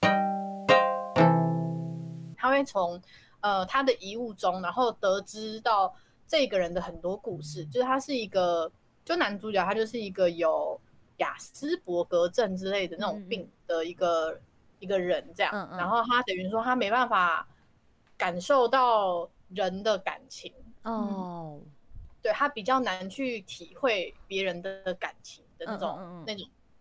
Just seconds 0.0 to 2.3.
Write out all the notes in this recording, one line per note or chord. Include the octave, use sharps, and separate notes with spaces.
G3 D#5 G5
C5 D#5 F5 G5
C3 E3 A4